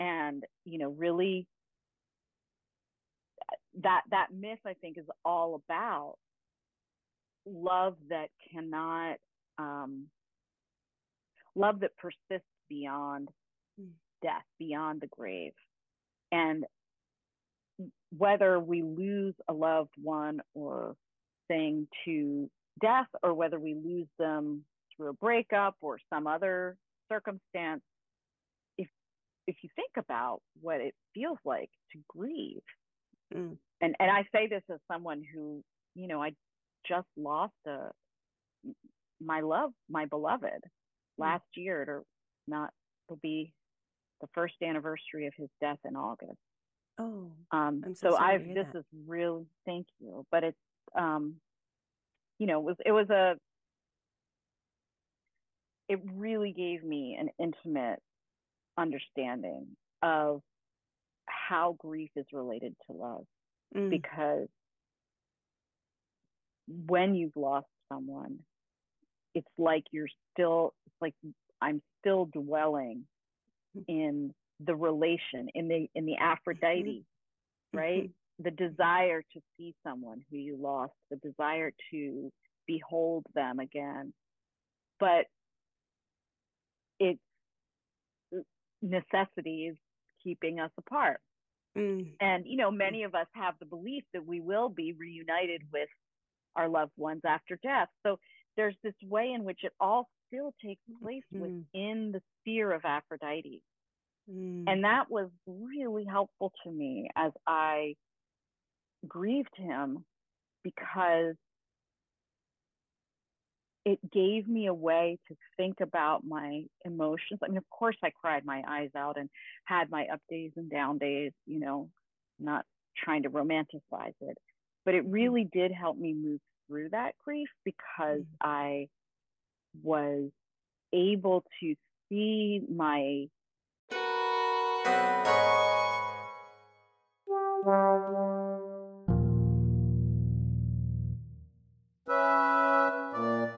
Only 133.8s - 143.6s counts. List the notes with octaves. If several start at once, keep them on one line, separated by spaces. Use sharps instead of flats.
F#4 A#4 B4
B1 B3 C4 B4
G#2 A#4 B4 C#5 D#5 G#5 C#6 D#6
G4
G3
G3
D#2 A#2 F3
C#4 B4 E5
A#2 D5